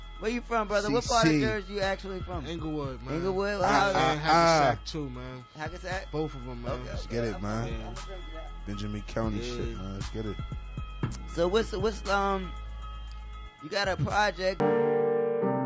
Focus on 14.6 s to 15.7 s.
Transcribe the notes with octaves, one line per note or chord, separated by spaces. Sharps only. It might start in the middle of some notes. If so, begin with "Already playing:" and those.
Already playing: D3 G3 A#3
C3 G3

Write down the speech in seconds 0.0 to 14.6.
Where you from, brother? What part of CC. Jersey you actually from? Englewood, man. Englewood? Well, and, how- and Ah. Hackensack too, man. Hackensack? Both of them, man. Let's get it, man. Yeah. Benjamin County Yeah. shit, man. Let's get it. So what's what's um? You got a project.